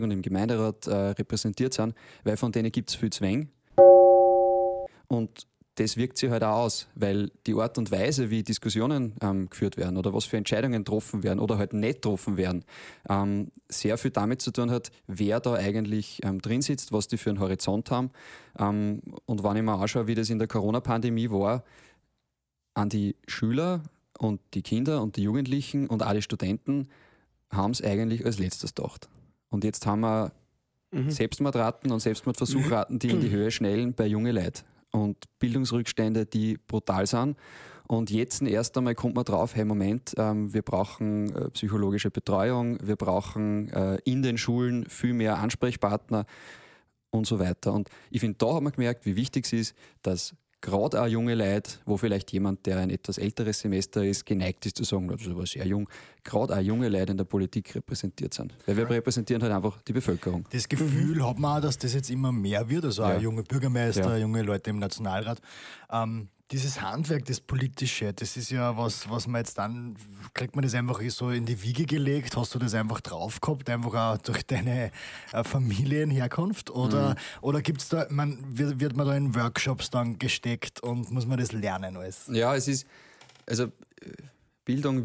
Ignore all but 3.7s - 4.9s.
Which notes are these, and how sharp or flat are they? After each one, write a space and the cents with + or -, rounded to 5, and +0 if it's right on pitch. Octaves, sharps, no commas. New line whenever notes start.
F4 +40 C#5 +0 G5 -5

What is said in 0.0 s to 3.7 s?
und im Gemeinderat äh, repräsentiert sind, weil von denen gibt's viel Zwang